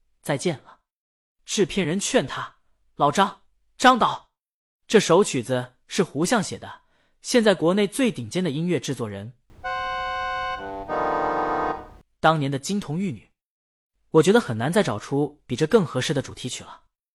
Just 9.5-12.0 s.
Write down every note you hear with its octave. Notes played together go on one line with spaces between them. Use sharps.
C5 F#5
G2
D3 D#3 F3 G3 B3 D#4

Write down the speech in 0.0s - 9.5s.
《再见了》。制片人劝他：“老张，张导，这首曲子是胡相写的，现在国内最顶尖的音乐制作人，